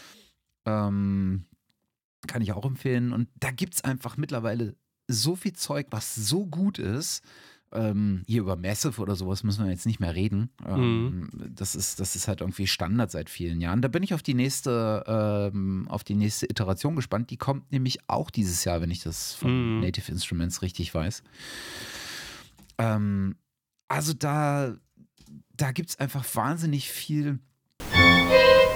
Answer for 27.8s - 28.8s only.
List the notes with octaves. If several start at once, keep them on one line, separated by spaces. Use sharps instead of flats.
F2 C#6 A6
B4 C5 D#5